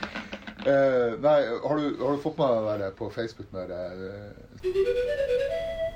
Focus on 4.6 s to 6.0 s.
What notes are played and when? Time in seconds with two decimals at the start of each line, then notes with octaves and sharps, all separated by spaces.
4.64 F#4
4.74 G4
4.85 B4
4.96 B4
5.07 D5
5.17 C#5
5.28 B4
5.38 C#5
5.50 E5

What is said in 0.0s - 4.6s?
Eh, nei, har du, har du fått med deg det der på Facebook med det